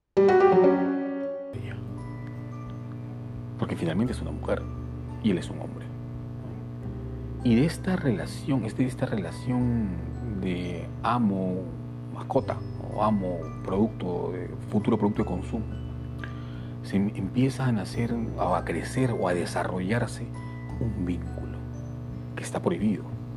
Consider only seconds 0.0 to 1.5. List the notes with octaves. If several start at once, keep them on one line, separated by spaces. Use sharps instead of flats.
G3
F#4
G4
F#3
C#4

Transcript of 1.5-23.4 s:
ella porque finalmente es una mujer y él es un hombre. Y de esta relación, de esta relación de amo mascota o amo producto, futuro producto de consumo, se empieza a nacer a crecer o a desarrollarse un vínculo que está prohibido,